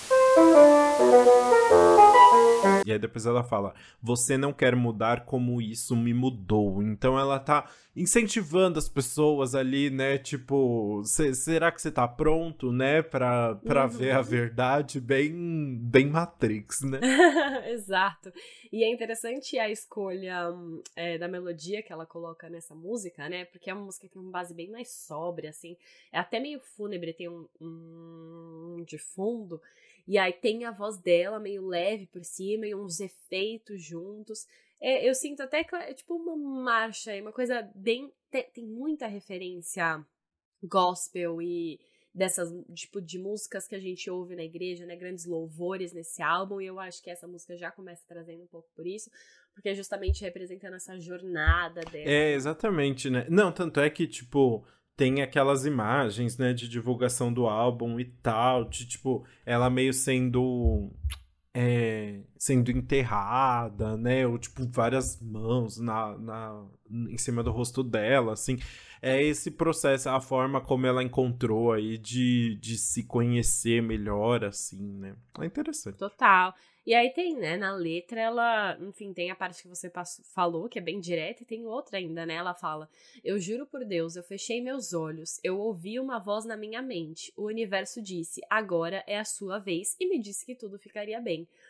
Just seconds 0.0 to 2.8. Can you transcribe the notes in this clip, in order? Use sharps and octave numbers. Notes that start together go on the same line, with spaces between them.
C5
E4
D4
B2
B3
B3
A#4
F2
G#4
B5
A#3
G3